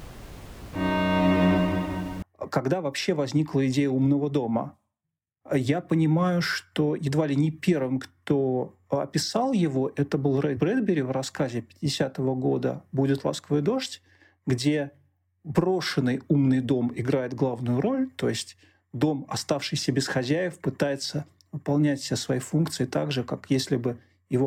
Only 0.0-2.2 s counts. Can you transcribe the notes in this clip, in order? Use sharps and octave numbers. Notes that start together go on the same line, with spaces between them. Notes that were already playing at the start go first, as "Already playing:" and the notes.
F#2 D#4